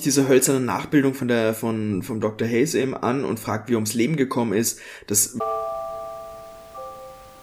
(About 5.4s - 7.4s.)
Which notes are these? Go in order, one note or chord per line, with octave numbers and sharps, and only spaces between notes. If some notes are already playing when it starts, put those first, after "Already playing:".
Already playing: A4 E5 G5 D6
C5 G5 D6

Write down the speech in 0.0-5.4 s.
diese hölzerne Nachbildung von der, von, vom Dr. Hayes eben an und fragt, wie er ums Leben gekommen ist. Das